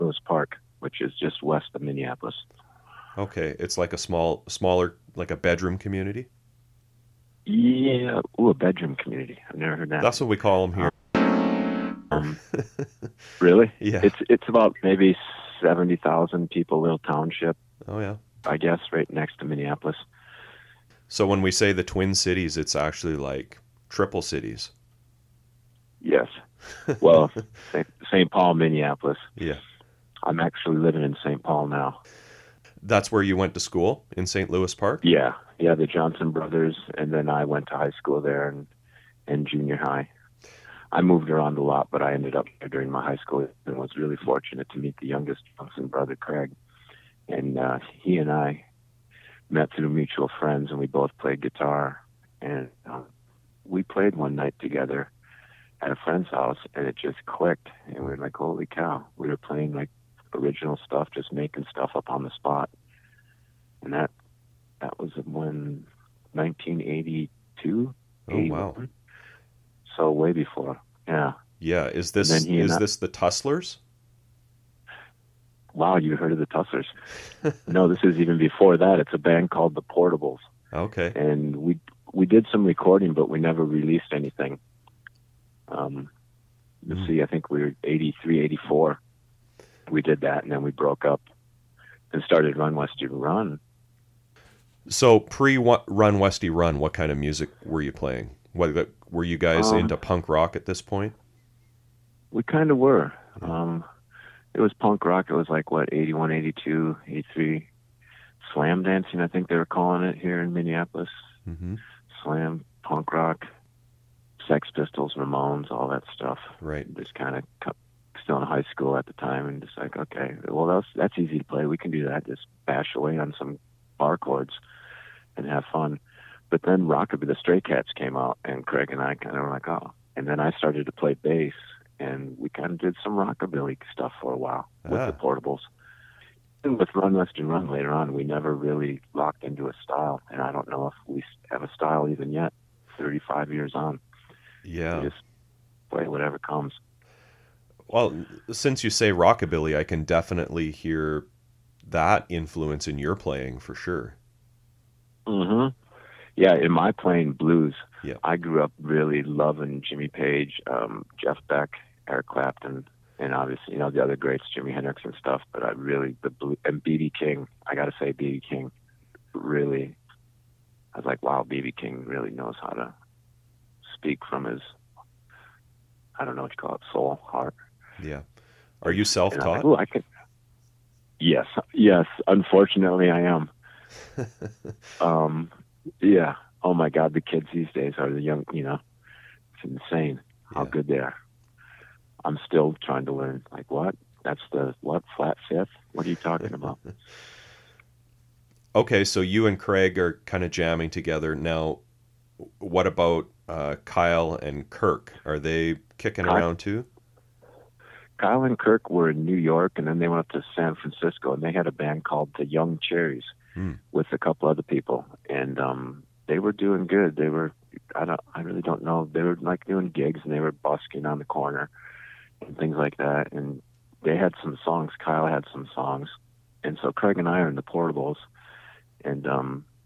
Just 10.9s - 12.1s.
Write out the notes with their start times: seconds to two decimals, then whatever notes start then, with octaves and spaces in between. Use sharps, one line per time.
11.15 F#3 A3 A#3 C4 C#4 D#4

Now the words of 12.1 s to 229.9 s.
Um, really? yeah. It's it's about maybe seventy thousand people, little township, oh yeah. I guess, right next to Minneapolis. So when we say the Twin Cities, it's actually like triple cities. Yes. Well, St. St. Paul, Minneapolis. Yeah. I'm actually living in St. Paul now. That's where you went to school in St. Louis Park. Yeah, yeah, the Johnson brothers, and then I went to high school there and and junior high. I moved around a lot, but I ended up there during my high school and was really fortunate to meet the youngest Johnson brother, Craig. And uh, he and I met through mutual friends, and we both played guitar. And um, we played one night together at a friend's house, and it just clicked. And we were like, "Holy cow!" We were playing like original stuff, just making stuff up on the spot. And that that was when 1982. Oh wow. So way before. Yeah. Yeah. Is this then he and is I- this the Tusslers? Wow, you heard of the Tusslers? no, this is even before that. It's a band called the Portables, Okay. and we we did some recording, but we never released anything. Um, let's Mm. see, I think we were 83, 84. We did that, and then we broke up and started Run Westy Run. So pre Run Westy Run, what kind of music were you playing? What were you guys Um, into punk rock at this point? We kind of were. Um, it was punk rock. It was like what 81, 82, 83. Slam dancing, I think they were calling it here in Minneapolis. hmm Slam, punk rock, Sex Pistols, Ramones, all that stuff. Right. Just kind of still in high school at the time, and just like, okay, well that's that's easy to play. We can do that. Just bash away on some bar chords and have fun. But then Rockabilly, the Stray Cats came out, and Craig and I kind of were like, oh. And then I started to play bass, and we kind of did some rockabilly stuff for a while with Ah. the portables. And with Run Westy Run later on, we never really locked into a style, and I don't know if we have a style even yet. Thirty-five years on, Yeah. we just play whatever comes. Well, since you say rockabilly, I can definitely hear that influence in your playing for sure. hmm Yeah, in my playing blues, Yeah. I grew up really loving Jimmy Page, um, Jeff Beck, Eric Clapton, and obviously you know the other greats, Jimi Hendrix and stuff. But I really the blue and BB King. I got to say, BB King really. I was like, wow, BB King really knows how to speak from his. I don't know what you call it, soul, heart. Yeah. Are you self-taught? like, "Ooh, I can. Yes, yes. Unfortunately, I am. um, yeah. Oh my God, the kids these days are the young. You know, it's insane how Yeah. good they are. I'm still trying to learn. Like what? That's the what flat fifth? What are you talking about? Okay, so you and Craig are kind of jamming together. Now, what about uh, Kyle and Kirk? Are they kicking Kyle- around too? Kyle and Kirk were in New York, and then they went up to San Francisco, and they had a band called the Young Cherries Hmm. with a couple other people, and um, they were doing good. They were, I don't, I really don't know. They were like doing gigs, and they were busking on the corner and things like that. And they had some songs. Kyle had some songs, and so Craig and I are in the Portables, and um,